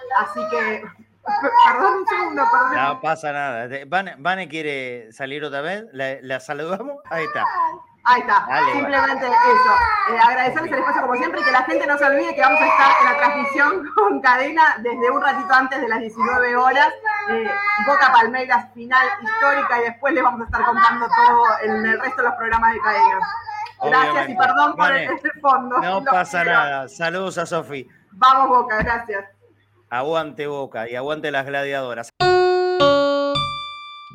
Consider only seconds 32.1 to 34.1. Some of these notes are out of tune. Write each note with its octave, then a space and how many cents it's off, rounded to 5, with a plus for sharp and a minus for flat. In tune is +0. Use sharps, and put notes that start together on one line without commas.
F#4 -30
C#4 +35
D6 +0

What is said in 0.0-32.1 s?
así que... Perdón un segundo, perdón. No pasa nada. Vane, quiere salir otra vez. la saludamos. Ahí está. Ahí está, simplemente eso. Eh, agradecerles el espacio como siempre y que la gente no se olvide que vamos a estar en la transmisión con cadena desde un ratito antes de las 19 horas. Eh, Boca Palmeiras final histórica y después les vamos a estar contando todo en el resto de los programas de cadena. Gracias y perdón por el, este fondo. No pasa nada. Saludos a Sofi. Vamos Boca, gracias. Aguante Boca y aguante las gladiadoras.